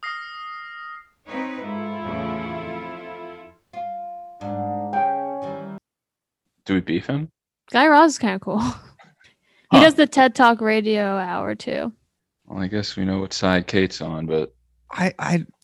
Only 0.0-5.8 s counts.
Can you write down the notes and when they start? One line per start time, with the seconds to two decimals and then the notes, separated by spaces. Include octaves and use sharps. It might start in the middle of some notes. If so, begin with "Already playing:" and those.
0.03 D#6 F6 A#6 C7
1.25 C4 D#4 B4 C#5
1.60 G#2 E4 F4 A4
2.02 E2 A2 C#3
2.54 F2
3.73 F4
4.41 G#2 D4
4.93 C#3 C#4 G5
5.42 D#3 E3 G3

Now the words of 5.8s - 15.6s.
Do we beef him? guy raz is kind of cool he Huh. does the ted talk radio hour too Well, I guess we know what side Kate's on, but I, I,